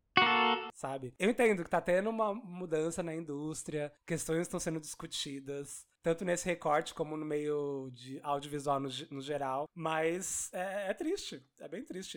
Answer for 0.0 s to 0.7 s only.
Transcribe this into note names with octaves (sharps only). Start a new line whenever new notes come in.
A#3 F#4 A4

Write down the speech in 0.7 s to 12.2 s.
sabe? Eu entendo que tá tendo uma mudança na indústria, questões estão sendo discutidas. Tanto nesse recorte como no meio de audiovisual no, no geral. Mas é, é triste. É bem triste,